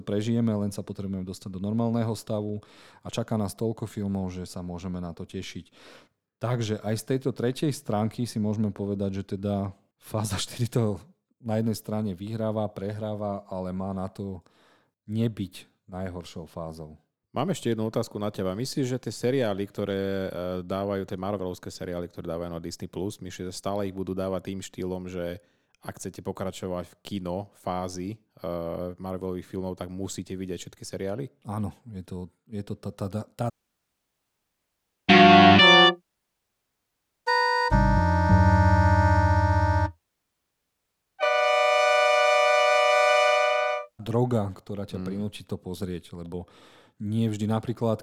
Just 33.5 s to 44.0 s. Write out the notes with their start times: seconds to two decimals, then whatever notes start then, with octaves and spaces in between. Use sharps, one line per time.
35.10 G2 F3 F#4 F5
35.59 F3 F#3 D5
37.27 B4 A#5
37.71 G#1 C3 G3 D4 D#4
37.96 F2
38.29 E2 G2 F#3
41.21 B4 D5 D#5 F#5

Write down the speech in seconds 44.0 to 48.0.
droga, ktorá ťa mm. prinúči to pozrieť, lebo nie vždy napríklad,